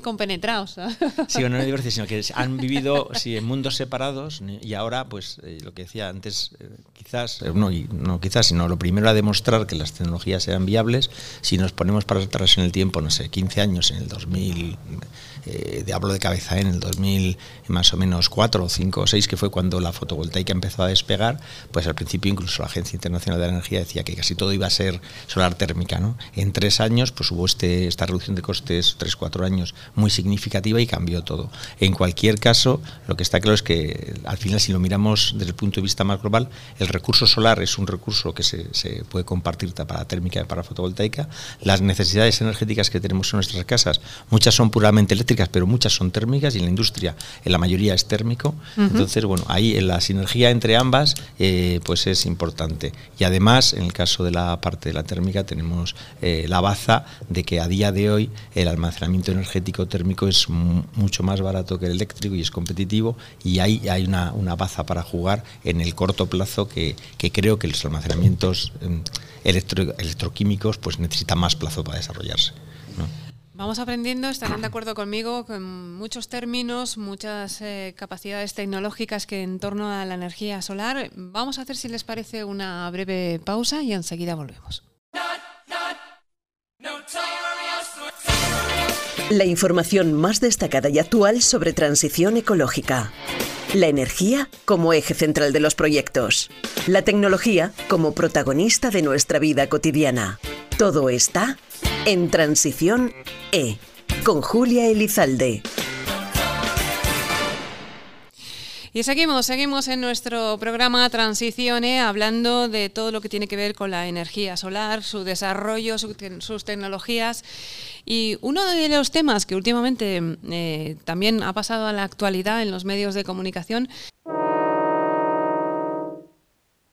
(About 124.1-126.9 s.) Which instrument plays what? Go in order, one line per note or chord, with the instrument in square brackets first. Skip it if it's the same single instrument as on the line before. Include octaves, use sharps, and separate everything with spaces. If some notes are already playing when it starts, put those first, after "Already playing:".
[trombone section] D3 E3 F#3 D#4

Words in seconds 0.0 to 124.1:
compenetrados. Sí, bueno, no divorcio, sino que han vivido sí, en mundos separados y ahora, pues, eh, lo que decía antes, eh, quizás, eh, no, no quizás, sino lo primero a demostrar que las tecnologías sean viables. Si nos ponemos para atrás en el tiempo, no sé, 15 años, en el 2000 eh, de hablo de cabeza en el 2000 más o menos 4 o 5 o 6 que fue cuando la fotovoltaica empezó a despegar pues al principio incluso la Agencia Internacional de la Energía decía que casi todo iba a ser solar térmica ¿no? en tres años pues hubo este, esta reducción de costes 3-4 años muy significativa y cambió todo. En cualquier caso lo que está claro es que al final si lo miramos desde el punto de vista más global el recurso solar es un recurso que se, se puede compartir para térmica y para fotovoltaica. Las necesidades energéticas que tenemos en nuestras casas muchas son puramente eléctricas pero muchas son térmicas y en la industria en la mayoría es térmico. Entonces, bueno, ahí la sinergia entre ambas eh, pues es importante. Y además, en el caso de la parte de la térmica, tenemos eh, la baza de que a día de hoy el almacenamiento energético térmico es mucho más barato que el eléctrico y es competitivo y ahí hay una, una baza para jugar en el corto plazo que, que creo que los almacenamientos em, electroquímicos pues necesitan más plazo para desarrollarse. Vamos aprendiendo, estarán de acuerdo conmigo con muchos términos, muchas eh, capacidades tecnológicas que en torno a la energía solar. Vamos a hacer, si les parece, una breve pausa y enseguida volvemos. La información más destacada y actual sobre transición ecológica. La energía como eje central de los proyectos. La tecnología como protagonista de nuestra vida cotidiana. Todo está en Transición E, con Julia Elizalde. Y seguimos, seguimos en nuestro programa Transiciones hablando de todo lo que tiene que ver con la energía solar, su desarrollo, sus tecnologías. Y uno de los temas que últimamente eh, también ha pasado a la actualidad en los medios de comunicación